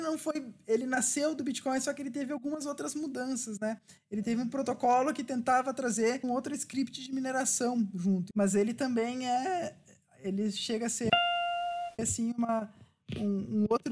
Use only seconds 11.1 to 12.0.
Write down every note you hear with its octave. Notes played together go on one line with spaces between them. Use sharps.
F5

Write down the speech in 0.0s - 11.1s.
não foi. Ele nasceu do Bitcoin, só que ele teve algumas outras mudanças, né? Ele teve um protocolo que tentava trazer um outro script de mineração junto. Mas ele também é. Ele chega a ser